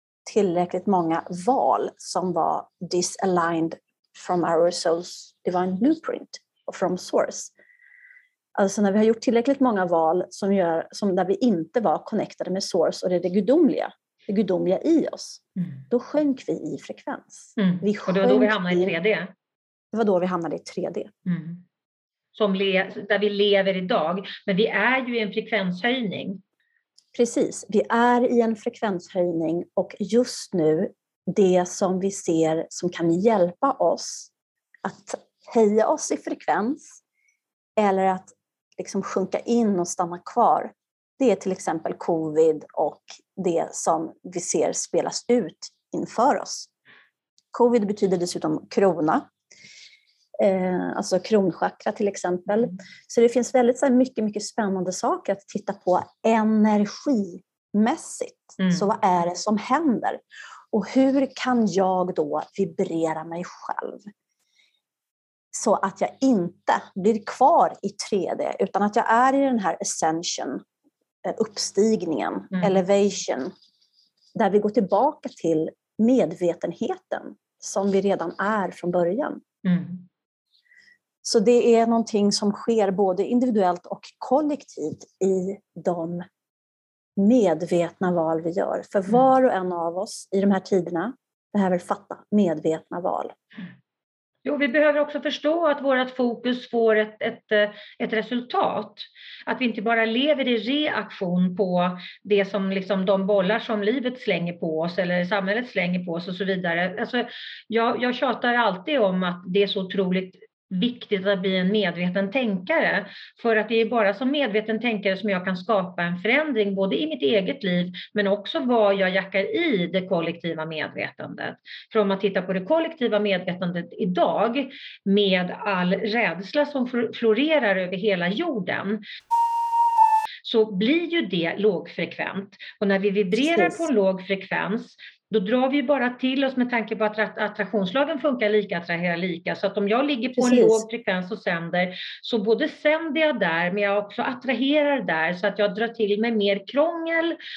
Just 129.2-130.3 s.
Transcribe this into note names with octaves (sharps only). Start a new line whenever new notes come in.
A#5
A5